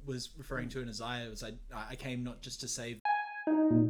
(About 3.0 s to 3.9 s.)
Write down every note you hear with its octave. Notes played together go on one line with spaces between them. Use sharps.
G#5
D#4
A#2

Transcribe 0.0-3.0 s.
was referring to in Isaiah. It was I, I came not just to save